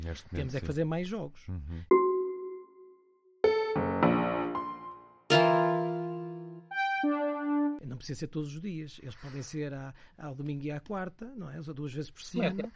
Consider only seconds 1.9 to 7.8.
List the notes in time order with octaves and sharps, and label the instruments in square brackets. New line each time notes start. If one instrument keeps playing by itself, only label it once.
[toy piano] F#4
[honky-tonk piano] A4
F#1
A#1
C6
[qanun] E3 E4 F4 A#4
[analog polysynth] G5
D4